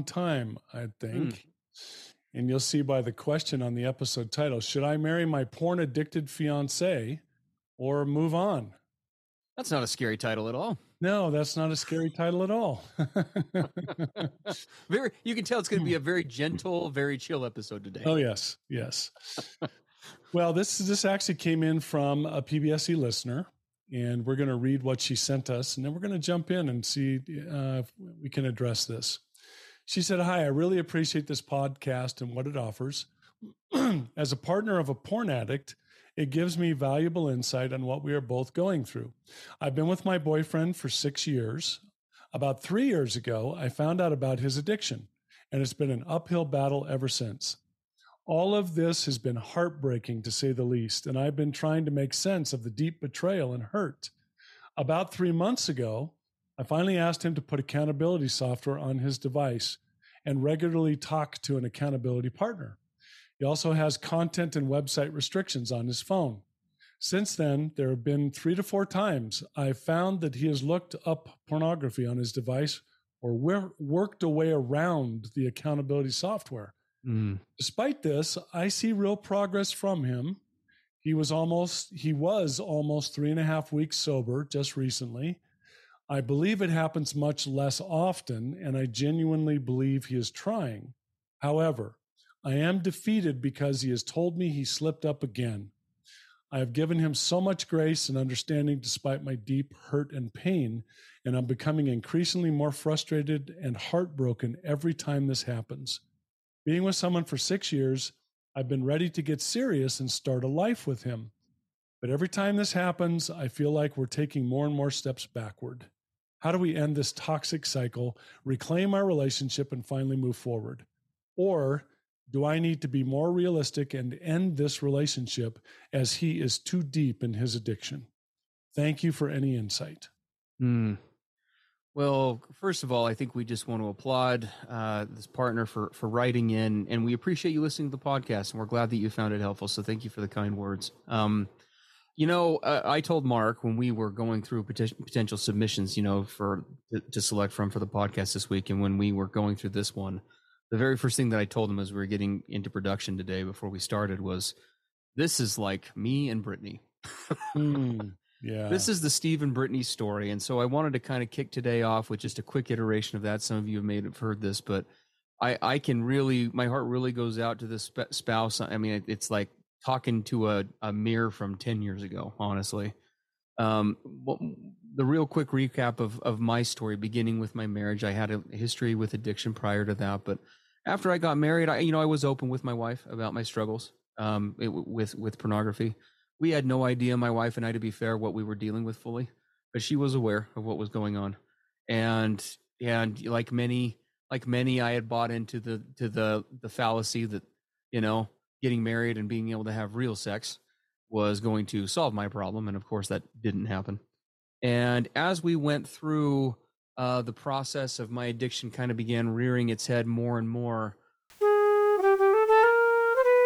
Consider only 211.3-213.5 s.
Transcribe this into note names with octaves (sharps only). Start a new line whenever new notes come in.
G#4
F#4
G4
G4
A4
A4
A#4
C5
B4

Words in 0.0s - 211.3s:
time, I think. Mm. And you'll see by the question on the episode title Should I marry my porn addicted fiance or move on? That's not a scary title at all. No, that's not a scary title at all. very, you can tell it's going to be a very gentle, very chill episode today. Oh yes, yes. well, this this actually came in from a PBSC listener, and we're going to read what she sent us, and then we're going to jump in and see uh, if we can address this. She said, "Hi, I really appreciate this podcast and what it offers. As a partner of a porn addict." It gives me valuable insight on what we are both going through. I've been with my boyfriend for six years. About three years ago, I found out about his addiction, and it's been an uphill battle ever since. All of this has been heartbreaking to say the least, and I've been trying to make sense of the deep betrayal and hurt. About three months ago, I finally asked him to put accountability software on his device and regularly talk to an accountability partner. He also has content and website restrictions on his phone. Since then, there have been three to four times I've found that he has looked up pornography on his device or worked a way around the accountability software. Mm. Despite this, I see real progress from him. He was almost he was almost three and a half weeks sober just recently. I believe it happens much less often, and I genuinely believe he is trying. However, I am defeated because he has told me he slipped up again. I have given him so much grace and understanding despite my deep hurt and pain, and I'm becoming increasingly more frustrated and heartbroken every time this happens. Being with someone for six years, I've been ready to get serious and start a life with him. But every time this happens, I feel like we're taking more and more steps backward. How do we end this toxic cycle, reclaim our relationship, and finally move forward? Or do I need to be more realistic and end this relationship as he is too deep in his addiction? Thank you for any insight. Mm. Well, first of all, I think we just want to applaud uh, this partner for for writing in, and we appreciate you listening to the podcast, and we're glad that you found it helpful. So, thank you for the kind words. Um, you know, uh, I told Mark when we were going through potential submissions, you know, for to, to select from for the podcast this week, and when we were going through this one, the very first thing that I told him as we were getting into production today before we started was, "This is like me and Brittany." mm, yeah, this is the Steve and Brittany story, and so I wanted to kind of kick today off with just a quick iteration of that. Some of you have made have heard this, but I I can really my heart really goes out to this spouse. I mean, it's like talking to a a mirror from ten years ago, honestly. Um, the real quick recap of of my story, beginning with my marriage. I had a history with addiction prior to that, but after I got married, I you know I was open with my wife about my struggles um, it, with with pornography. We had no idea, my wife and I, to be fair, what we were dealing with fully, but she was aware of what was going on, and and like many like many, I had bought into the to the the fallacy that you know getting married and being able to have real sex was going to solve my problem, and of course that didn't happen. And as we went through uh, the process of my addiction, kind of began rearing its head more and more.